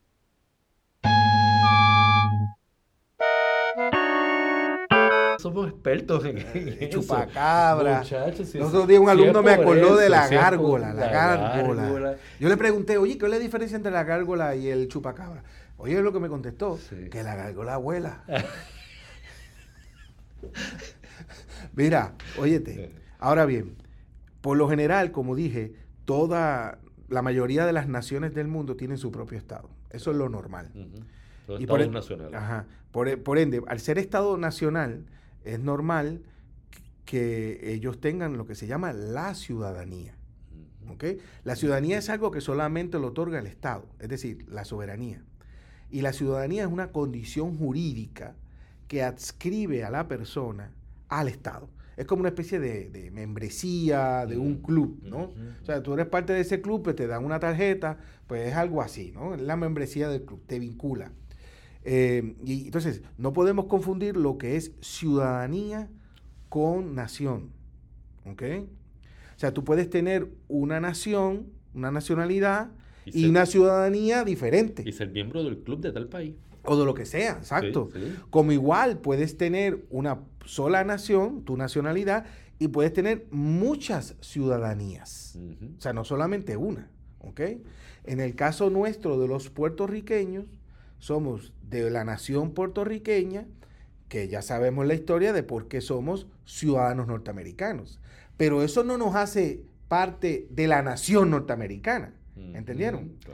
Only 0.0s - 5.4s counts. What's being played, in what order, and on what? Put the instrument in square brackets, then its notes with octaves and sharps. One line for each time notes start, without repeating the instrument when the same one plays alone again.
[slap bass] G#2 A3 A#3 [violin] G#5
[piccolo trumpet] D6
[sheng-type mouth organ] A#4 F#5 [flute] D#5 [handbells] E5
[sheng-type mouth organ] B3 [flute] F5
[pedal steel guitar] D4 D#4 C#5 [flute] F#4 [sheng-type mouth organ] C#6
[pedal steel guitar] A3 G4 [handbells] A4 B5 G6 [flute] C#5 [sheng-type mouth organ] F5
[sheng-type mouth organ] A3 D#6 [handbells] E6 [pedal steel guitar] F#6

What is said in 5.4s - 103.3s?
somos expertos en, en Chupacabra. Muchachos, Nosotros un alumno me acordó de la gárgola, la, gárgola. Yo le pregunté, oye, ¿qué es la diferencia entre la gárgola y el chupacabra? Oye, lo que me contestó, que la gárgola abuela. Mira, óyete, ahora bien, por lo general, como dije, toda la mayoría de las naciones del mundo tienen su propio Estado. Eso es lo normal. y por, nacional. Ajá, por, ende, al ser Estado nacional, es normal que ellos tengan lo que se llama la ciudadanía. La ciudadanía es algo que solamente lo otorga el Estado, es decir, la soberanía. Y la ciudadanía es una condición jurídica que adscribe a la persona al Estado es como una especie de, membresía de un club, ¿no? O sea, tú eres parte de ese club, pues te dan una tarjeta, pues es algo así, ¿no? Es la membresía del club, te vincula. Eh, y entonces, no podemos confundir lo que es ciudadanía con nación, ¿ok? O sea, tú puedes tener una nación, una nacionalidad y, una ciudadanía diferente. Y ser miembro del club de tal país. O de lo que sea, exacto. Como igual puedes tener una sola nación, tu nacionalidad, y puedes tener muchas ciudadanías. O sea, no solamente una. ¿Ok? En el caso nuestro de los puertorriqueños, somos de la nación puertorriqueña, que ya sabemos la historia de por qué somos ciudadanos norteamericanos. Pero eso no nos hace parte de la nación norteamericana. ¿Entendieron?